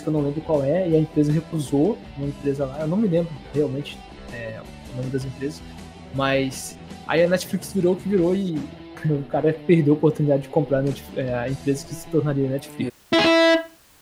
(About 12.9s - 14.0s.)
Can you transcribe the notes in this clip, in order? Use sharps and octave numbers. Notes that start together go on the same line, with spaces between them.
E4
G#4
E4